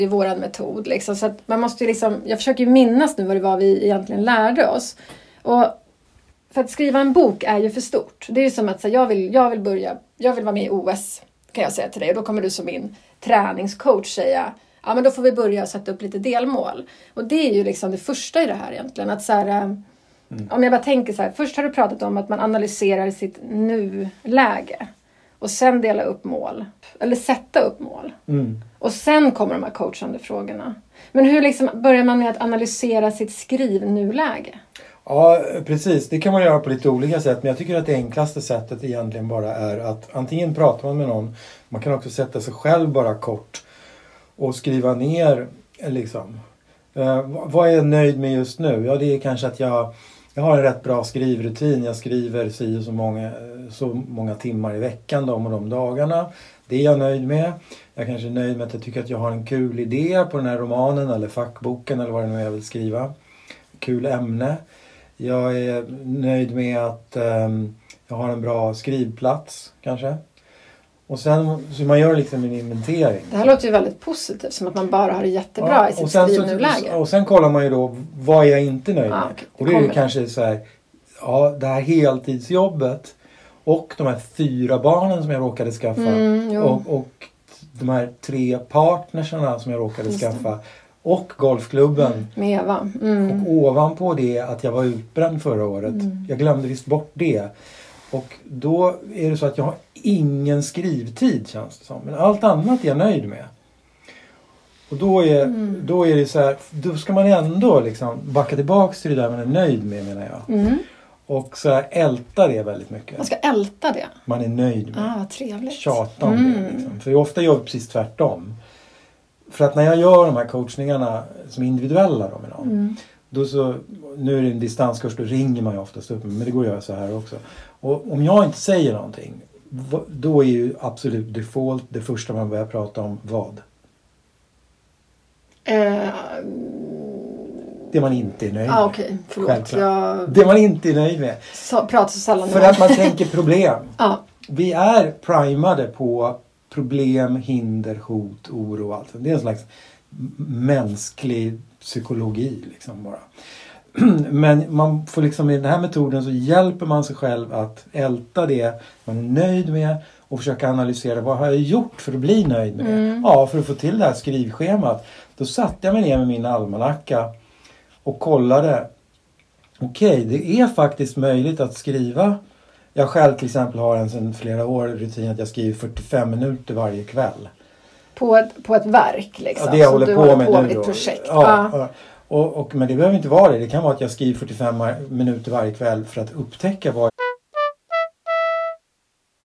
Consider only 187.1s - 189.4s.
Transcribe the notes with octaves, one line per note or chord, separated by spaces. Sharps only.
B4
D5
E5
E5